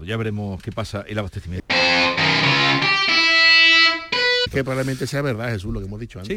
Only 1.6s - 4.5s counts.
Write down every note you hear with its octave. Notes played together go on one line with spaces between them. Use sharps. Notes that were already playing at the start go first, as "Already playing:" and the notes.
F2 C5
F#2 D#3
C#3 F4
G4
E4
B4